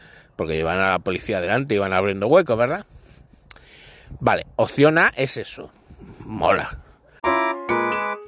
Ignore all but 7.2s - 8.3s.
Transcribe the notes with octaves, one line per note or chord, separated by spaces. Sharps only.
C#4 E4 F4 A#5 C6 D6
A#2 G#3 A#3 B4 D6 C#7
G#4 E7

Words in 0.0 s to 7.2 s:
porque llevan a la policía adelante y van abriendo huecos, ¿verdad? Vale, opción A es eso, mola.